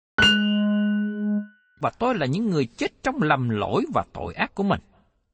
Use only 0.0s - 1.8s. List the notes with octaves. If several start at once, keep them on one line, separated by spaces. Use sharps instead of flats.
G#3 F#6 F7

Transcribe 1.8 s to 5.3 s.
và tôi là những người chết trong lầm lỗi và tội ác của mình.